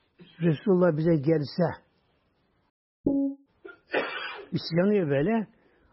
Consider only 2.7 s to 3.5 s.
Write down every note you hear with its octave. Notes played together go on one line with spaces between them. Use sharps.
C#4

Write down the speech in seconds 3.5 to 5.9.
isyanıyor böyle